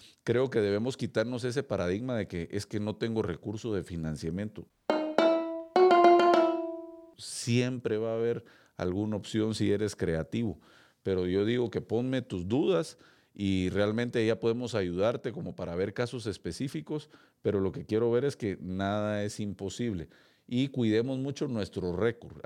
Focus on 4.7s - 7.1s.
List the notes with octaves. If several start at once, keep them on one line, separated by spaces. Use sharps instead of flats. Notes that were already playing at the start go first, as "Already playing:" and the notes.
D#4
E4
F#4
F4
F4
F4
E4